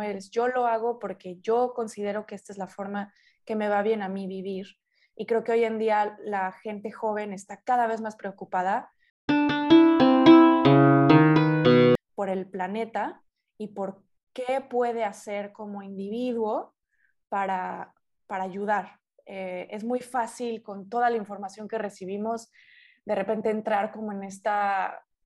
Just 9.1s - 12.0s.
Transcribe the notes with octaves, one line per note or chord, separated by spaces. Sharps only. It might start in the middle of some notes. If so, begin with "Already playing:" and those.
D4
D4
E4
C4
E4
C#3
D#3
B4
B2